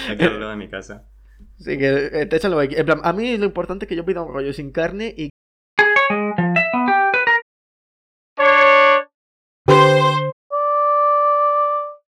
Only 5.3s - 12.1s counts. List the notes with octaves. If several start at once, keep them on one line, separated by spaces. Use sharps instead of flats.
G#4
C#5
G#3
F3
E5
B3
G4
B4
A#4
D4 C#5
D3 G4 B4 C5
D5